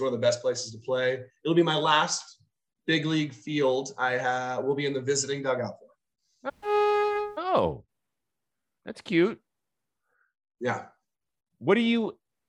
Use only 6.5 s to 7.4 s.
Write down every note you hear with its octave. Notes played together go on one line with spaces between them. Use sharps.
G#4